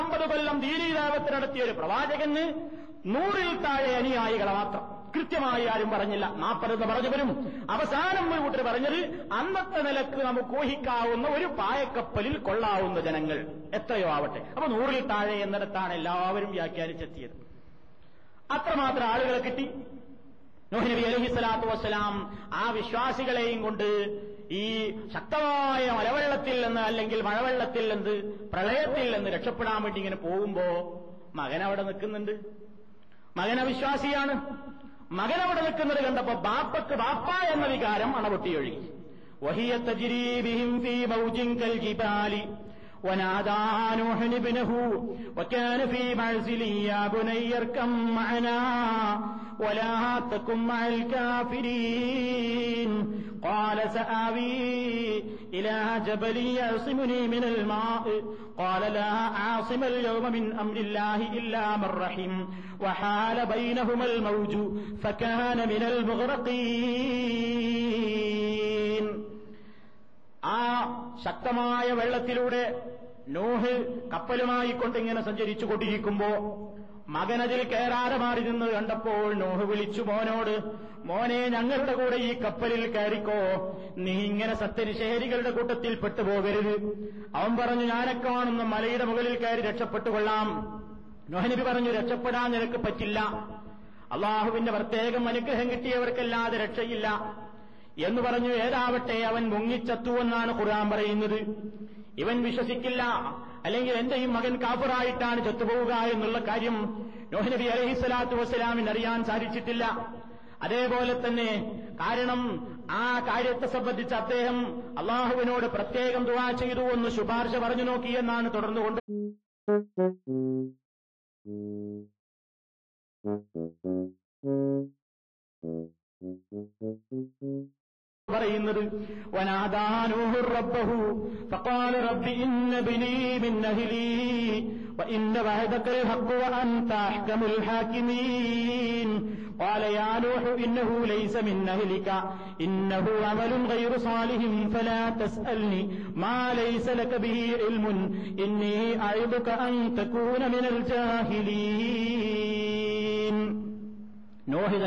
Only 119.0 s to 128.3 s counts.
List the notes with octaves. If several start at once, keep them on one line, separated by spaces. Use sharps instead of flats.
G#3
G#3
F#3
C3
G#2
G#2
E2
F#2
C#3
E2
F#2
G#2
A2
C3
C#3